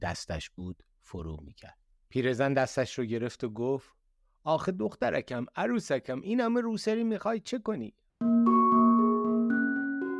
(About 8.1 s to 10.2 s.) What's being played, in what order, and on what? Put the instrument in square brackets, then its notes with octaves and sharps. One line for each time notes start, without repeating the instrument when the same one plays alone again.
[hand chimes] A#3
F#4 C#6
A#3
G#4
A#3
C#4 F#6
C#4
F#4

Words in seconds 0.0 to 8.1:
دستش بود فرو می‌کرد. پیرزن دستش رو گرفت و گفت آخه دخترکم عروسکم این همه روسری می‌خوای چه کنی؟